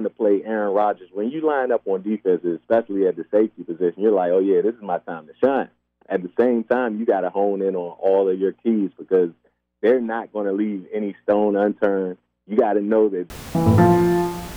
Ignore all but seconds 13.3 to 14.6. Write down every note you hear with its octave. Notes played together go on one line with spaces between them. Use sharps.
E3
A2
F3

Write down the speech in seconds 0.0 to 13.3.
to play Aaron Rodgers. When you line up on defenses, especially at the safety position, you're like, oh yeah, this is my time to shine. At the same time, you got to hone in on all of your keys because they're not going to leave any stone unturned. You got to know that